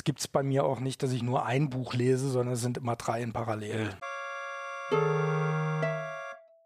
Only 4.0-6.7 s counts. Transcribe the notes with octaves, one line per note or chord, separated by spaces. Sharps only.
C#5 F5 D6
D#3 G#4 A4 D5
E5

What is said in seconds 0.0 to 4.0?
gibt es bei mir auch nicht, dass ich nur ein Buch lese, sondern es sind immer drei in Parallel.